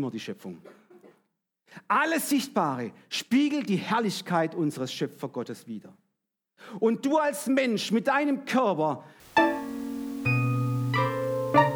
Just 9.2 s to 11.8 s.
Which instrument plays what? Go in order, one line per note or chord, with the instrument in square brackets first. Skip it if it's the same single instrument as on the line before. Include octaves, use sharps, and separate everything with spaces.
[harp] A#3 C#4 [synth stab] E4 D5 A5
[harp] B2 D#6 D#7
[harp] A4 A#4 C5 [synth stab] B5 D6
[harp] C#3 [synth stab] D4 D5 A#5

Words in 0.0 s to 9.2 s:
immer die Schöpfung. Alles Sichtbare spiegelt die Herrlichkeit unseres Schöpfergottes wider. Und du als Mensch mit deinem Körper